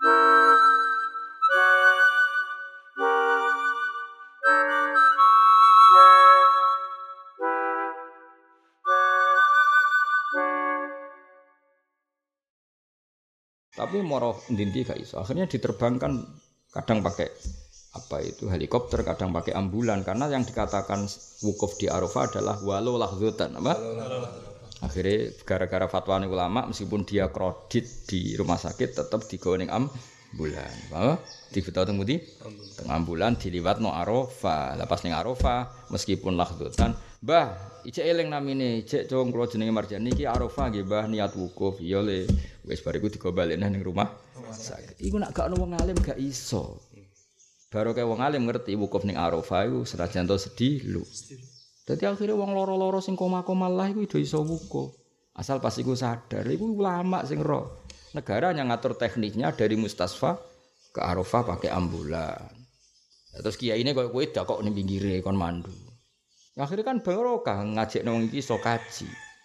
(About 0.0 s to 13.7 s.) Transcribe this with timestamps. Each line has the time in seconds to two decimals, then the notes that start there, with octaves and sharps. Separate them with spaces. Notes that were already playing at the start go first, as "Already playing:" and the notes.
0.01 C#4 E4 A#4 E6 G6
1.40 E6
1.49 F#4 C#5 D6 F#6
2.95 C#4 G4 A#4 D6 F#6
4.43 D4 A#4 C#5 E6 G6
4.68 D6 F#6
4.93 E6 G6
5.11 F#6
5.17 C#6 E6
5.90 F#4 C#5
7.38 E4 G4 B4
8.85 F#4 C#5 D6 F#6
10.33 D4 F#4 C#5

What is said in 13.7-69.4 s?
tapi moro ndindi gak iso akhirnya diterbangkan kadang pakai apa itu? Helikopter kadang pakai ambulan. Karena yang dikatakan wukuf di Arafah adalah walau lahzutan apa? Akhirnya gara-gara fatwa ulama meskipun dia kredit di rumah sakit tetap digawe ning ambulan apa? Di foto teng di tengah bulan diliwat no Arafah. Lepas ning Arafah meskipun lahzutan bah Ijek eling namine, ijek cung kula jenenge Marjani iki Arafah nggih niat wukuf. Ya le, wis bariku digobalekne ning rumah sakit. Iku nak gak ono wong alim gak iso. Baru kayak wong alim ngerti wukuf ning Arafah iku senajan to sedih lu. Dadi akhirnya wong loro-loro sing koma-koma lah iku iso wukuf. Asal pas iku sadar, iku ulama sing roh. Negara yang ngatur tekniknya dari mustasfa ke Arafah pakai ambulan. Terus kiai ini kok kue kok nih pinggire kon mandu. Akhirnya kan barokah ngajak nong iki iso kaji.